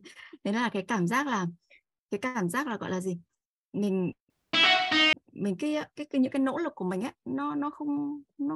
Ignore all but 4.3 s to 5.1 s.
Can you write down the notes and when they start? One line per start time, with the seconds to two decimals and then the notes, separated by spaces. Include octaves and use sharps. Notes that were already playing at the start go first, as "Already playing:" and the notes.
4.55 E4
4.64 F#4
4.92 D#4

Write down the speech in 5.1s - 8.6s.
mình cái, cái cái những cái nỗ lực của mình ấy nó nó không nó